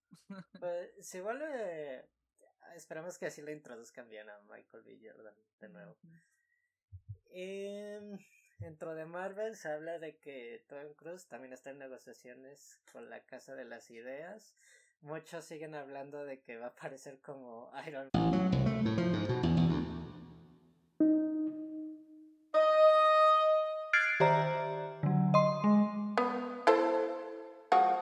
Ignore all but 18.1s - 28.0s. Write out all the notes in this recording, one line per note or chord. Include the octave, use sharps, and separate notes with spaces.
A1
F#3
C2
A3
A2
F3
G#2
B2
E2
E2
D2
D#4
D#5
F6 F#6 G#6 A6 C7 D7
D#3 G4 C5 D5 E5 A#5
D3 F#3
D#5 C6
G#3
B3
E4 A4 C5
F3 G#3 F#4